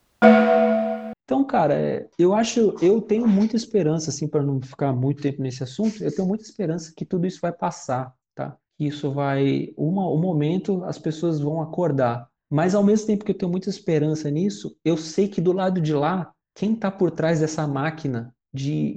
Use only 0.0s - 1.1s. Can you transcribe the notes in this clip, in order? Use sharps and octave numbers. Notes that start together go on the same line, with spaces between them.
A3 B4 E5 F#5